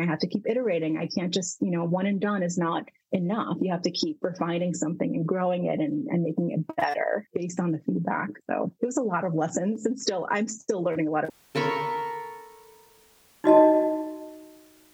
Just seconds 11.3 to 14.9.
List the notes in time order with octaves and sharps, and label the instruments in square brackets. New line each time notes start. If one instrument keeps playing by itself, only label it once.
[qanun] A4 A#4 B5 C#6
[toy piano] D#4 F#4 D#5 A5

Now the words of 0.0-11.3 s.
I have to keep iterating. I can't just, you know, one and done is not enough. You have to keep refining something and growing it and, and making it better based on the feedback. So it was a lot of lessons and still, I'm still learning a lot of